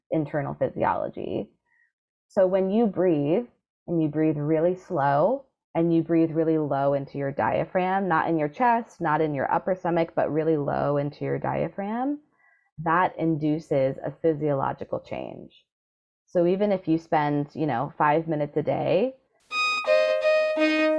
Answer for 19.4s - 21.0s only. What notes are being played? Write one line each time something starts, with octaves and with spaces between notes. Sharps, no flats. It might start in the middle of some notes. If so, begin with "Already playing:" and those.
D#6
C5 D#5
D#5
D#4 D#5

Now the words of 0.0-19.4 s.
internal physiology so when you breathe and you breathe really slow and you breathe really low into your diaphragm, not in your chest, not in your upper stomach, but really low into your diaphragm, that induces a physiological change. So even if you spend, you know, five minutes a day